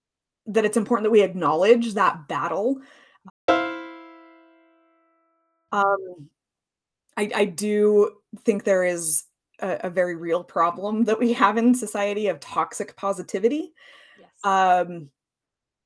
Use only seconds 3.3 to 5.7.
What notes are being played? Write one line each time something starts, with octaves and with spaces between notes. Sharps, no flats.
E4 C5 E5 F5